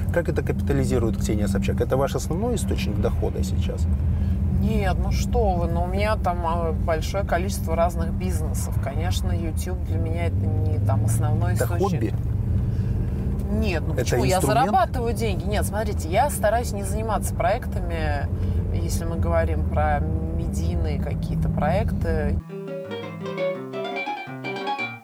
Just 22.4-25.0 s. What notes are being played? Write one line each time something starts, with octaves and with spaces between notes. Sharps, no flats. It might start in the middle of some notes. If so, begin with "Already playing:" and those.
Already playing: E3
G3
C#4
G#2
A#4
E3 C5
G3 C5
F4 C#5
C3
G3 E5
F5
C#4 G5
F4 G#5
G5
C3
G3 G5
G5
C#4
G#5
A#2 G5